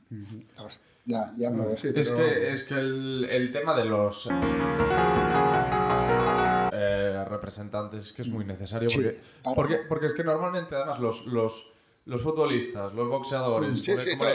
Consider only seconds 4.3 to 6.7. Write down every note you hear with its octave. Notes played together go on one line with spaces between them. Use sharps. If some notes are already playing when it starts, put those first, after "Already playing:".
Already playing: D#2 F3 C#4
D#2 A#3
C#3
D#2 A#4
F#4
F3 G#4
D#2 F#4
F#4
C#3 G#4
B1 F#4
F#3 G#4
B1 G#4
B2 A#4
F#4
B1 G#4
F#4
F#3 G#4